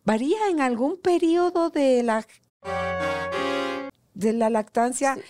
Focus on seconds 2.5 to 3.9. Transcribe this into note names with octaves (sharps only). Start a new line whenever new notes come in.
F2 G3 G4 C#5 F#5
D#3 C#4
C#4 F4 G4 G#4 C5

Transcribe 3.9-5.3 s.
de la lactancia?